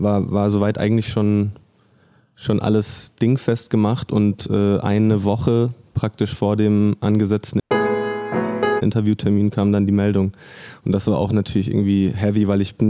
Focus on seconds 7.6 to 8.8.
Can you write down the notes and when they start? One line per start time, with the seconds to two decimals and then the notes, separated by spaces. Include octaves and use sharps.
7.71 A2 G#3 B3 G#4
8.32 A2 F#3 B3
8.63 G#4